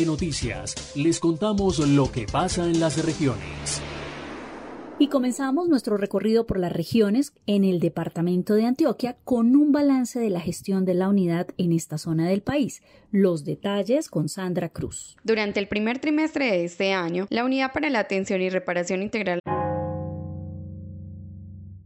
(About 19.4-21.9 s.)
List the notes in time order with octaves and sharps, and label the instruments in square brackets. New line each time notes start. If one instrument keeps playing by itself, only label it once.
[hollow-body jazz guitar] C#2 F#2 D#3 F#4 C5 G#5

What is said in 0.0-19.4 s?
Noticias les contamos lo que pasa en las regiones. Y comenzamos nuestro recorrido por las regiones en el departamento de Antioquia con un balance de la gestión de la unidad en esta zona del país. Los detalles con Sandra Cruz. Durante el primer trimestre de este año, la Unidad para la Atención y Reparación Integral